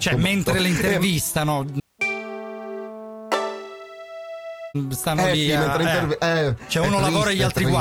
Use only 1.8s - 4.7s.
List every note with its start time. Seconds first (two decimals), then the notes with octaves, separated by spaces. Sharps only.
2.01 A3 G4 D7
3.32 G4 A4 D5 E5